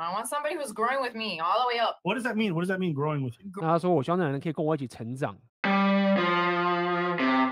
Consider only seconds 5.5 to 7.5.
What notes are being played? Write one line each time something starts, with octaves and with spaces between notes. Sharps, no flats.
G3
F3
C3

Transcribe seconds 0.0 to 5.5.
I want somebody who's growing with me all the way up. What does that mean? What does that mean? Growing with you? 那他说我希望男人可以跟我一起成长。